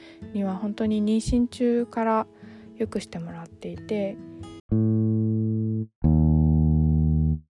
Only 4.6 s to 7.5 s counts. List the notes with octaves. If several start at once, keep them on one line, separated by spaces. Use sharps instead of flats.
A2
D#2